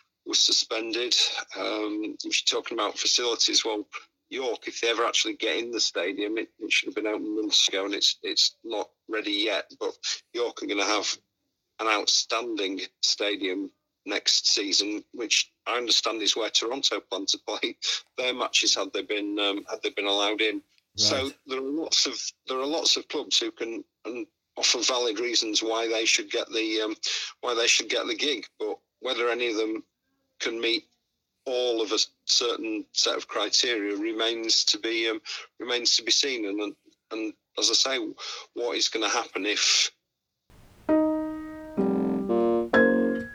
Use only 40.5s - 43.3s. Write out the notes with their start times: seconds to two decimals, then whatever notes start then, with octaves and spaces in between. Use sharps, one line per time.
40.89 D#4
41.77 F1 G3
42.29 A#2
42.73 F#1 A#3 C5 G#6